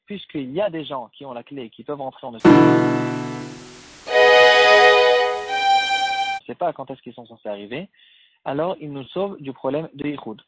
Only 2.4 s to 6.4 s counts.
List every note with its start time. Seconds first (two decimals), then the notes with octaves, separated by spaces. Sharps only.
2.45 B2 D3 E3
4.10 G#4 B4 D#5 F#5
5.51 G5